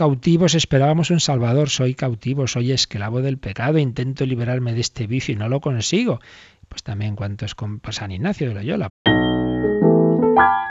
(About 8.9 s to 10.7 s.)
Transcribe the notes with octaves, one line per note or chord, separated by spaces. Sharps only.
B1 A#6 G7
G#3
E3 A3 B3 G4 A4
B3 A4
G5 A5 B5 D6 F6 G#6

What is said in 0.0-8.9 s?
cautivos esperábamos un Salvador, soy cautivo, soy esclavo del pecado, intento liberarme de este vicio y no lo consigo. Pues también cuantos con San Ignacio de Loyola,